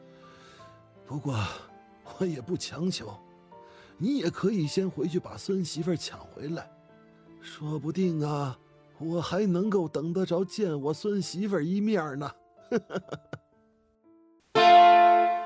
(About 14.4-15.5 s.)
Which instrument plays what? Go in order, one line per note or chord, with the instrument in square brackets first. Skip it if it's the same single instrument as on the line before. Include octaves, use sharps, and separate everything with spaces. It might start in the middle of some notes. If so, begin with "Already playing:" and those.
[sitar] A3 F4 A4